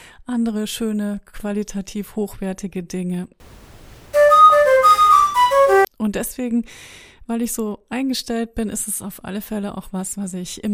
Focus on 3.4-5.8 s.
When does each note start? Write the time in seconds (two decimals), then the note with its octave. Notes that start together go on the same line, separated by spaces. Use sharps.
4.14 D5
4.30 D#6
4.51 D5
4.66 C5
4.83 D#6
5.11 D6
5.35 B5
5.51 C#5
5.68 G4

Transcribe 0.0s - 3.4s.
andere schöne, qualitativ hochwertige Dinge.